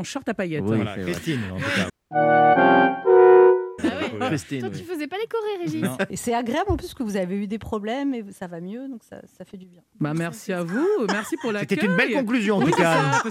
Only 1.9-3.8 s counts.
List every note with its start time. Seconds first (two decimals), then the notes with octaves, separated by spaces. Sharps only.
2.14 A#2 D#3 D5 F#5
2.55 C2 C3 F3 C#4 F5 G5
3.06 F#4 A#4 B4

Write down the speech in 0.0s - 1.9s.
en short à paillettes. Oui. Voilà. Christine, en tout cas.